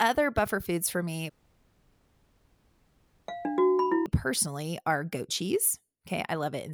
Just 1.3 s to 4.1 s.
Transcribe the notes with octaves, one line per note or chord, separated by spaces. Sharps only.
F5
D4
F#4
B5
E4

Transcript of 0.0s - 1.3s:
other buffer foods for me